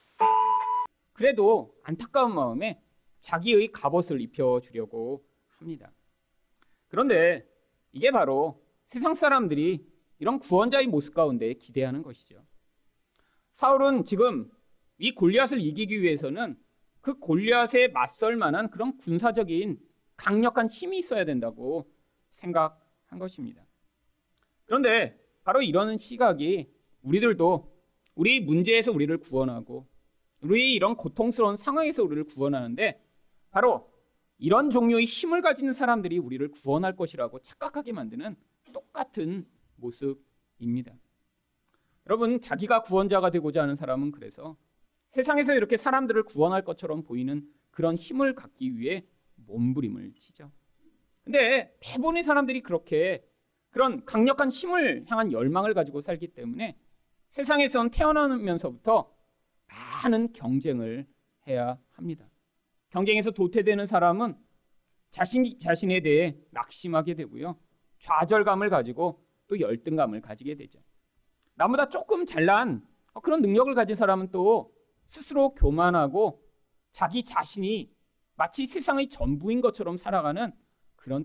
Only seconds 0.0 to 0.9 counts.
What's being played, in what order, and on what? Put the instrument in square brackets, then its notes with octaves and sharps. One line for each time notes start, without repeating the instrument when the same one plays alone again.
[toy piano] A4 A5 [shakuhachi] B5
[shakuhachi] C6
B5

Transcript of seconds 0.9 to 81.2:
그래도 안타까운 마음에 자기의 갑옷을 입혀주려고 합니다. 그런데 이게 바로 세상 사람들이 이런 구원자의 모습 가운데 기대하는 것이죠. 사울은 지금 이 골리앗을 이기기 위해서는 그 골리앗에 맞설 만한 그런 군사적인 강력한 힘이 있어야 된다고 생각한 것입니다. 그런데 바로 이러는 시각이 우리들도 우리 문제에서 우리를 구원하고 우리 이런 고통스러운 상황에서 우리를 구원하는데 바로 이런 종류의 힘을 가지는 사람들이 우리를 구원할 것이라고 착각하게 만드는 똑같은 모습입니다. 여러분, 자기가 구원자가 되고자 하는 사람은 그래서 세상에서 이렇게 사람들을 구원할 것처럼 보이는 그런 힘을 갖기 위해 몸부림을 치죠. 근데 대부분의 사람들이 그렇게 그런 강력한 힘을 향한 열망을 가지고 살기 때문에 세상에선 태어나면서부터 많은 경쟁을 해야 합니다. 경쟁에서 도태되는 사람은 자신 자신에 대해 낙심하게 되고요. 좌절감을 가지고 또 열등감을 가지게 되죠. 나보다 조금 잘난 그런 능력을 가진 사람은 또 스스로 교만하고 자기 자신이 마치 세상의 전부인 것처럼 살아가는 그런